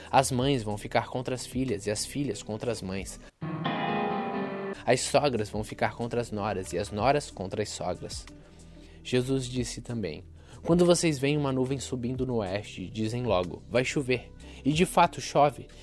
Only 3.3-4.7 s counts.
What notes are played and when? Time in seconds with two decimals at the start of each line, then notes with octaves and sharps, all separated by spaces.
3.42 D#3 F3
3.65 G#3 A#3 C4 F4 G#4 B4
3.88 G#3 A#3
4.10 G3 A3
4.34 G3 A3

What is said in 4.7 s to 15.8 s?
As sogras vão ficar contra as noras, e as noras contra as sogras. Jesus disse também: Quando vocês veem uma nuvem subindo no oeste, dizem logo: vai chover. E de fato chove.